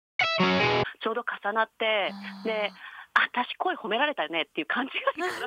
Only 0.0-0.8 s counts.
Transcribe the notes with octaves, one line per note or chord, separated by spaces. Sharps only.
E5 F#5
F#3 C#4
B2 G#3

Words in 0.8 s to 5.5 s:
ちょうど重なってであ私声褒められたよねっていう感じがした。